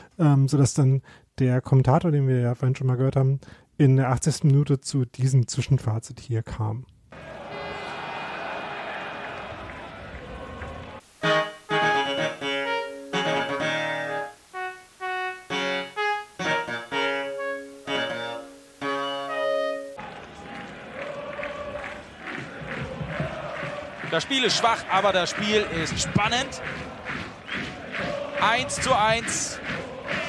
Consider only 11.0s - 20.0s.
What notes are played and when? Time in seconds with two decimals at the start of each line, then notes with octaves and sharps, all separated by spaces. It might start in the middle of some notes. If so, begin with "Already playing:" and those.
11.23 D#3 G#3 D#5
11.70 D#3 G#3 G#4
11.82 A#2 D#3
11.94 C#3
12.05 C#3
12.17 A#2 D#3
12.41 C#3
12.66 A#4
13.13 C#3 F#3 G#4
13.25 A#2 D#3
13.32 C#3
13.36 A#2
13.49 C#3
13.60 A#2 D#3
14.08 G#4
14.54 F#4
15.02 F#4
15.50 C#3 F#3
15.97 G#4
16.39 F#3
16.44 A#2 D#3 A#4
16.68 A#2
16.92 C#3 A#4
17.39 C#5
17.87 C#3 D#5
17.95 A#2
18.10 A#2
18.81 C#3
19.29 D#5